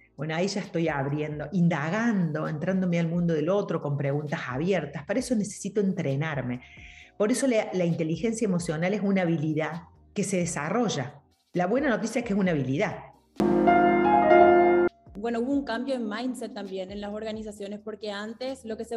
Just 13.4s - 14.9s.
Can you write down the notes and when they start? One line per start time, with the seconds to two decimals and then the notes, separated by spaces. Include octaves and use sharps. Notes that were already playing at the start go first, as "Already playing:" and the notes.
Already playing: G#1 G#2 F3
13.67 F4 F5
14.04 G#5
14.13 F5
14.22 D#5
14.30 F4 F5
14.40 F4 F5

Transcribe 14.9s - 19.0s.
Bueno, hubo un cambio en mindset también en las organizaciones porque antes lo que se